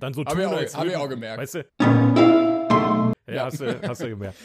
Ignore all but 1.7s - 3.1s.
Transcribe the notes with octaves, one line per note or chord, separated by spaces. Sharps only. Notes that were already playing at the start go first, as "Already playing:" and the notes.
A#2 B3 C#4
E4 E5 F5
B1 A3 C6